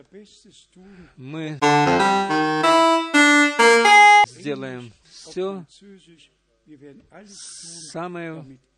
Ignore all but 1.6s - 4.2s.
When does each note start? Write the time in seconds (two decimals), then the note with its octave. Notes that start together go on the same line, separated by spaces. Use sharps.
1.62 D3
1.86 F2
2.00 G3
2.30 D#3
2.63 E4
3.14 D4
3.59 A#3
3.85 G#4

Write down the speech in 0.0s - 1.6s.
Мы